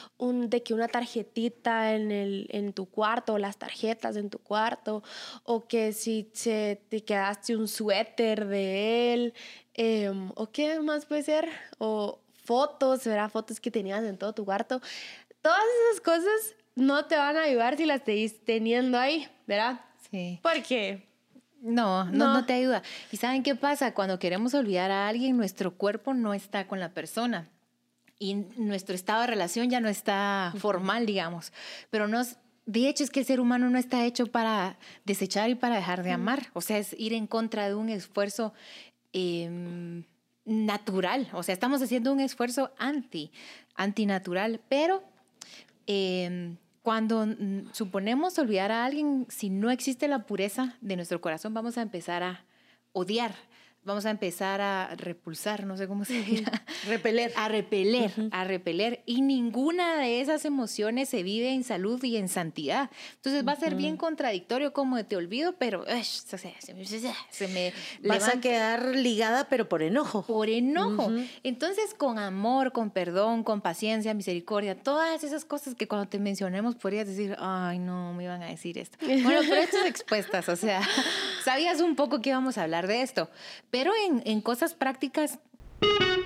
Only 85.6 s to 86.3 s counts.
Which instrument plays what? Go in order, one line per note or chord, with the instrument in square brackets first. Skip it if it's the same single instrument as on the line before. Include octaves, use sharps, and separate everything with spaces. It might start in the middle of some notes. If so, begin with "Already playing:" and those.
[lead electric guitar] G#4
F#4